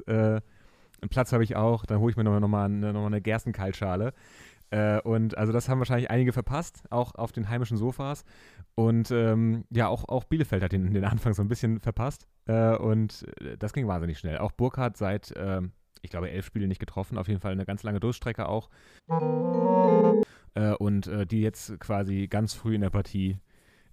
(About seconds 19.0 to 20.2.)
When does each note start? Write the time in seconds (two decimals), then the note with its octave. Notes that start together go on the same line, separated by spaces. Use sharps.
19.09 E3 A#4
19.20 D#3 B3 B4
19.42 F3
19.54 A#3 A#4
19.66 F#3
19.84 A4
19.88 F3 G#3 G#4
20.03 F3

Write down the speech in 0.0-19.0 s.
Äh, einen Platz habe ich auch, dann hole ich mir nochmal noch mal eine, noch mal eine Gerstenkaltschale. Äh, und also das haben wahrscheinlich einige verpasst, auch auf den heimischen Sofas. Und ähm, ja, auch, auch Bielefeld hat den, den Anfang so ein bisschen verpasst. Äh, und äh, das ging wahnsinnig schnell. Auch Burkhardt seit, äh, ich glaube, elf Spiele nicht getroffen, auf jeden Fall eine ganz lange Durststrecke auch.